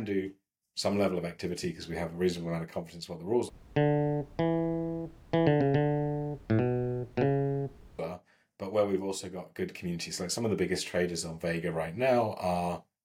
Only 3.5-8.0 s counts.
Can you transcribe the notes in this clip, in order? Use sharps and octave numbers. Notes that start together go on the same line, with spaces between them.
D3
E3
E3
D3
C#3
D3
A2
B2
B2
C#3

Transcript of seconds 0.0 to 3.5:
do some level of activity because we have a reasonable amount of confidence what the rules